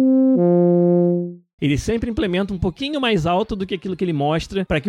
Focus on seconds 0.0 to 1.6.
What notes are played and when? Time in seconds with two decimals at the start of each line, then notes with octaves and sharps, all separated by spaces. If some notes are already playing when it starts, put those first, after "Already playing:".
Already playing: C4
0.37 F3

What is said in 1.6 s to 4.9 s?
Ele sempre implementa um pouquinho mais alto do que aquilo que ele mostra para que